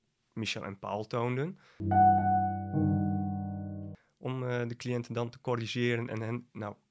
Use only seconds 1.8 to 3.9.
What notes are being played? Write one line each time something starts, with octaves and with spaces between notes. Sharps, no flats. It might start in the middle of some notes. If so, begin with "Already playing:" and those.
Already playing: G2 E3
F#5
F#5
G2 D#3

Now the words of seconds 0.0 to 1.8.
Michel en Paul toonden,